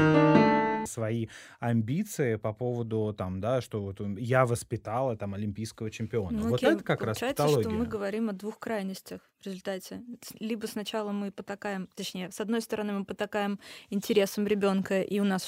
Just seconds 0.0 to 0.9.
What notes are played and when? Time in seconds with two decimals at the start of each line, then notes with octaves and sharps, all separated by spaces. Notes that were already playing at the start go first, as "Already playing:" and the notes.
Already playing: D#3
0.14 D4
0.35 A3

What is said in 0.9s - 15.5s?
свои амбиции по поводу там, да, что вот я воспитала там олимпийского чемпиона. Ну, вот окей, это как раз патология. что мы говорим о двух крайностях в результате. Либо сначала мы потакаем, точнее, с одной стороны мы потакаем интересам ребенка, и у нас